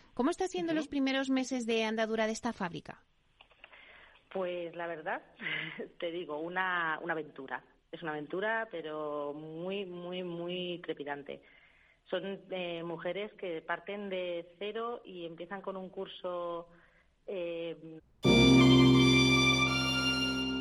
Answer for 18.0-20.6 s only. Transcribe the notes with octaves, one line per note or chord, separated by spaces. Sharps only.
C2 C3 F3 A#3 D6
C6
D6
F6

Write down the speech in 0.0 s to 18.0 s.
¿Cómo está siendo los primeros meses de andadura de esta fábrica? Pues la verdad, te digo, una, una aventura. Es una aventura, pero muy, muy, muy trepidante. Son eh, mujeres que parten de cero y empiezan con un curso eh,